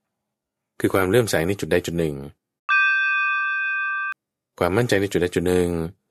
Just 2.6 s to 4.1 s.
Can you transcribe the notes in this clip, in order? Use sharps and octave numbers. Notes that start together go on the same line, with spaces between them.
D6 G6 D#7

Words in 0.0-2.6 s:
คือความเลื่อมใสในจุดใดจุดหนึ่ง